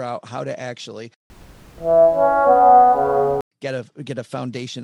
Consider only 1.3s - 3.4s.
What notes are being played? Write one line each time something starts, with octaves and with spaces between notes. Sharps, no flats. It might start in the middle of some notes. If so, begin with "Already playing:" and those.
E3
C#4
B3
C#3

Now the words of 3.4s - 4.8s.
get a get a foundation